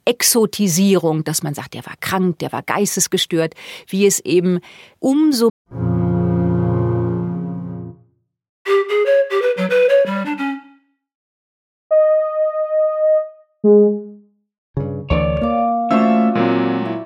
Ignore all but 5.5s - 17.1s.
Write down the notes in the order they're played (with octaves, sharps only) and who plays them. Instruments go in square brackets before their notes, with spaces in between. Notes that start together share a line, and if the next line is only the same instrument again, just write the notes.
[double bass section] F2 A#2 C#3 F3
[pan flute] G4
G#4
C#5
G4
B4
F#3
B4
C#5
G3
D4
C#4
[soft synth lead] D#5
G#3
[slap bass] G2 C#3
[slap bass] D2 D3 E3 [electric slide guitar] C#5 D5
[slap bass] A#3 [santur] F5 D6
[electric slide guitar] A3 C#4 [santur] F4 F#4 D5 [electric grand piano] C5 E5 E6
[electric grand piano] A#2 F#3 [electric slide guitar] G#3 C4
[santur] E4